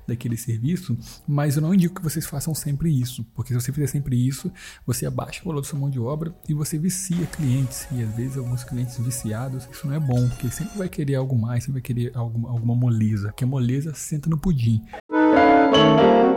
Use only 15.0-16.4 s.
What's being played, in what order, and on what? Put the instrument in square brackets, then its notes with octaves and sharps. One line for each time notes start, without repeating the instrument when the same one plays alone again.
[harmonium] D#4 A4 B4
[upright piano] C#4 D4 F5
[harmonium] D#3 A3 A4 [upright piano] C#4 C#5 F#7
[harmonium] F3 [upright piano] G3 A#3
[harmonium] C4 F#4